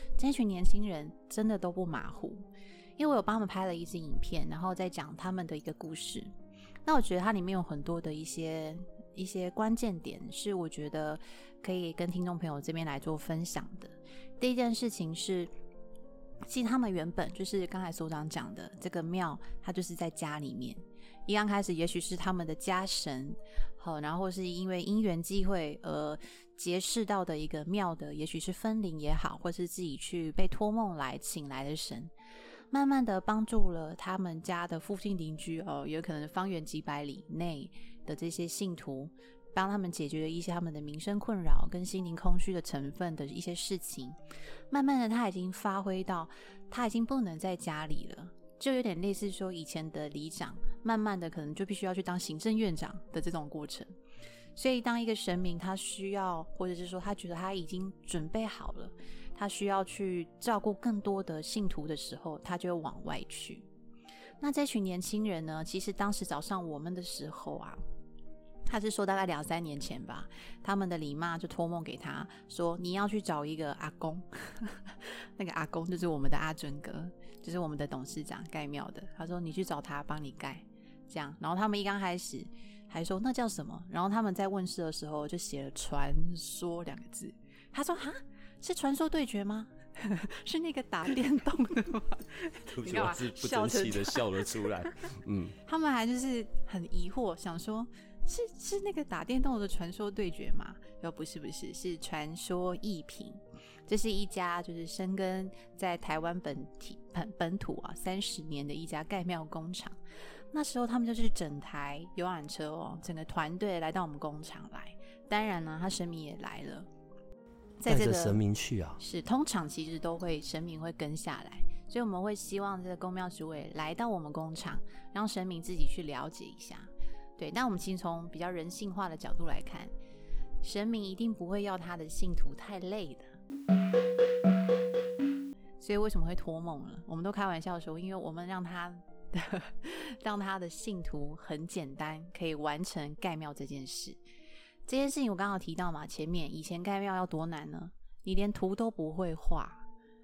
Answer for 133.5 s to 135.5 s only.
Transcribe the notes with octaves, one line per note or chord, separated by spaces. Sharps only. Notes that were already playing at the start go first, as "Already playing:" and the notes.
Already playing: C#4
F#3
B4
B4
F#3
B4
B4
C#4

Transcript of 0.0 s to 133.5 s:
这群年轻人真的都不马虎，因为我有帮他们拍了一支影片，然后再讲他们的一个故事。那我觉得它里面有很多的一些一些关键点，是我觉得可以跟听众朋友这边来做分享的。第一件事情是。其实他们原本就是刚才所长讲的这个庙，它就是在家里面。一刚开始，也许是他们的家神，好，然后是因为因缘际会而结识到的一个庙的，也许是分灵也好，或是自己去被托梦来请来的神，慢慢的帮助了他们家的附近邻居哦，有可能方圆几百里内的这些信徒。帮他们解决了一些他们的民生困扰跟心灵空虚的成分的一些事情，慢慢的他已经发挥到他已经不能在家里了，就有点类似说以前的里长，慢慢的可能就必须要去当行政院长的这种过程。所以当一个神明他需要，或者是说他觉得他已经准备好了，他需要去照顾更多的信徒的时候，他就往外去。那这群年轻人呢，其实当时找上我们的时候啊。他是说大概两三年前吧，他们的李妈就托梦给他说：“你要去找一个阿公，那个阿公就是我们的阿准哥，就是我们的董事长盖庙的。”他说：“你去找他帮你盖。”这样，然后他们一刚开始还说那叫什么，然后他们在问世的时候就写了“传说”两个字。他说：“哈，是传说对决吗？是那个打电动的吗？”你干嘛？不争气的笑了出来。嗯，他们还就是很疑惑，想说。是是那个打电动的传说对决吗？又不是不是，是传说艺品。这是一家就是深耕在台湾本体本本土啊三十年的一家盖庙工厂。那时候他们就是整台游览车哦，整个团队来到我们工厂来。当然呢，他神明也来了，带着神明去啊。是，通常其实都会神明会跟下来，所以我们会希望这个公庙主委来到我们工厂，让神明自己去了解一下。对，但我们其实从比较人性化的角度来看，神明一定不会要他的信徒太累的，